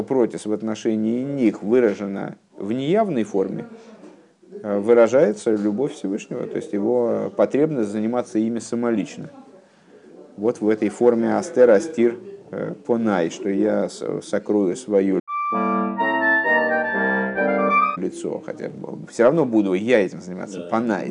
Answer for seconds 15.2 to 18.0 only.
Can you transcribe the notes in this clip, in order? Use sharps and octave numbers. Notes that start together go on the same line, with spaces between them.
D6
A2 G3 A#3
A2 A3 C4 A#5
A5
G2 D#3 A#3 A#5
A5
G5
A5
C2 C3 G3 A#3
D#2 D3 G3 C4 G5
F5
D6
D6
D#6